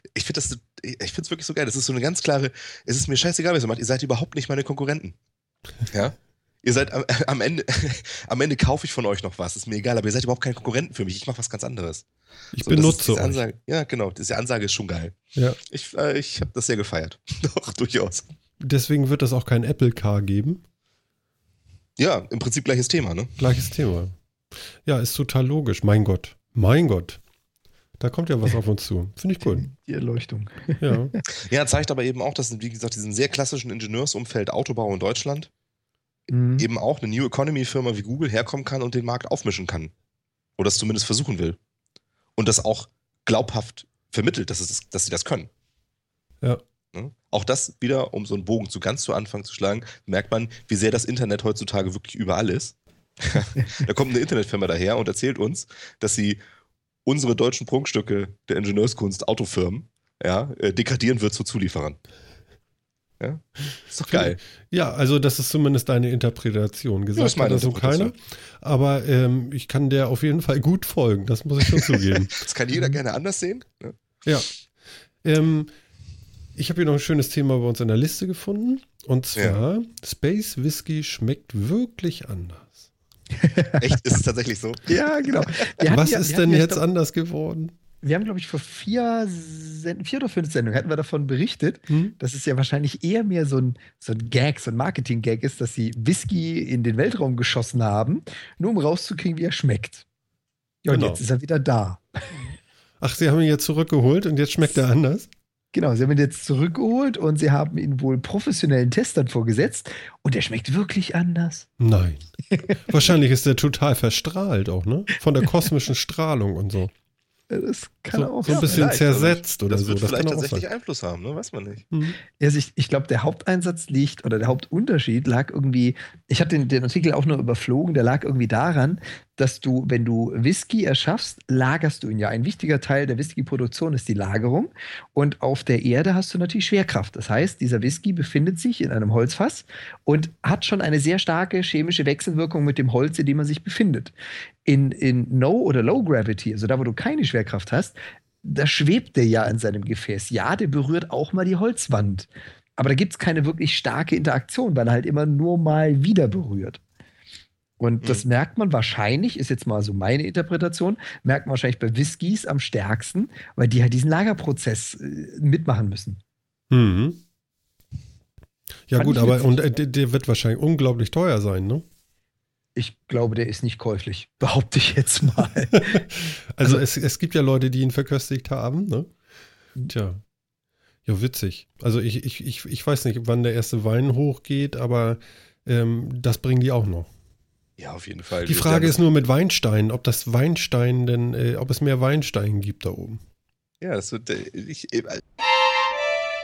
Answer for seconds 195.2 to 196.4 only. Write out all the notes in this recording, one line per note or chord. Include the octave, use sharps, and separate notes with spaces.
C5 A5 A#5 C6 D6 E6
D5 E5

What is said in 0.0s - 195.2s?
ich finde das, ich finde es wirklich so geil. Das ist so eine ganz klare, es ist mir scheißegal, was ihr macht. Ihr seid überhaupt nicht meine Konkurrenten. Ja? Ihr seid am, am Ende, am Ende kaufe ich von euch noch was, ist mir egal, aber ihr seid überhaupt keine Konkurrenten für mich. Ich mache was ganz anderes. Ich so, benutze euch. Ansage, ja, genau. Diese Ansage ist schon geil. Ja. Ich, äh, ich habe das sehr gefeiert. Doch, durchaus. Deswegen wird es auch kein Apple Car geben. Ja, im Prinzip gleiches Thema, ne? Gleiches Thema. Ja, ist total logisch. Mein Gott. Mein Gott. Da kommt ja was auf uns zu. Finde ich gut. Die Erleuchtung. Ja. ja, zeigt aber eben auch, dass, wie gesagt, diesen sehr klassischen Ingenieursumfeld Autobau in Deutschland mhm. eben auch eine New Economy Firma wie Google herkommen kann und den Markt aufmischen kann. Oder es zumindest versuchen will. Und das auch glaubhaft vermittelt, dass, es, dass sie das können. Ja. Ne? Auch das wieder, um so einen Bogen zu ganz zu Anfang zu schlagen, merkt man, wie sehr das Internet heutzutage wirklich überall ist. da kommt eine Internetfirma daher und erzählt uns, dass sie unsere deutschen Prunkstücke der Ingenieurskunst, Autofirmen, ja, äh, degradieren wird zu Zulieferern. Ja, ist doch geil. Ja, also das ist zumindest deine Interpretation. Gesagt ja, hat das so keiner. Aber ähm, ich kann der auf jeden Fall gut folgen, das muss ich schon zugeben. das kann jeder gerne anders sehen. Ne? Ja. Ähm, ich habe hier noch ein schönes Thema bei uns in der Liste gefunden. Und zwar, ja. Space Whisky schmeckt wirklich anders. Echt? Ist es tatsächlich so? Ja, genau. Was ja, ist denn jetzt anders geworden? Wir haben, glaube ich, vor vier, Send vier oder fünf Sendungen hatten wir davon berichtet, hm? dass es ja wahrscheinlich eher mehr so ein, so ein Gag, so ein Marketing-Gag ist, dass sie Whisky in den Weltraum geschossen haben, nur um rauszukriegen, wie er schmeckt. Ja, und genau. jetzt ist er wieder da. Ach, sie haben ihn jetzt zurückgeholt und jetzt schmeckt er anders? Genau, sie haben ihn jetzt zurückgeholt und sie haben ihn wohl professionellen Testern vorgesetzt und er schmeckt wirklich anders. Nein. Wahrscheinlich ist er total verstrahlt auch, ne? Von der kosmischen Strahlung und so. Das kann so, auch so ein bisschen zersetzt oder das so. Wird das vielleicht tatsächlich sein. Einfluss haben, ne? weiß man nicht. Mhm. Also ich, ich glaube, der Haupteinsatz liegt oder der Hauptunterschied lag irgendwie, ich hatte den, den Artikel auch nur überflogen, der lag irgendwie daran, dass du, wenn du Whisky erschaffst, lagerst du ihn ja. Ein wichtiger Teil der Whisky-Produktion ist die Lagerung. Und auf der Erde hast du natürlich Schwerkraft. Das heißt, dieser Whisky befindet sich in einem Holzfass und hat schon eine sehr starke chemische Wechselwirkung mit dem Holz, in dem er sich befindet. In, in No- oder Low Gravity, also da, wo du keine Schwerkraft hast, da schwebt der ja in seinem Gefäß. Ja, der berührt auch mal die Holzwand. Aber da gibt es keine wirklich starke Interaktion, weil er halt immer nur mal wieder berührt. Und das mhm. merkt man wahrscheinlich, ist jetzt mal so meine Interpretation, merkt man wahrscheinlich bei Whiskys am stärksten, weil die halt diesen Lagerprozess äh, mitmachen müssen. Mhm. Ja, Fand gut, aber und äh, der, der, wird wahrscheinlich unglaublich teuer sein, ne? Ich glaube, der ist nicht käuflich, behaupte ich jetzt mal. also, also es, es gibt ja Leute, die ihn verköstigt haben, ne? Tja. Ja, witzig. Also ich, ich, ich, ich weiß nicht, wann der erste Wein hochgeht, aber ähm, das bringen die auch noch. Ja, auf jeden Fall. Die Frage ist nur mit Weinstein, ob das Weinstein denn, äh, ob es mehr Weinstein gibt da oben. Ja, es, wird, äh, ich, äh,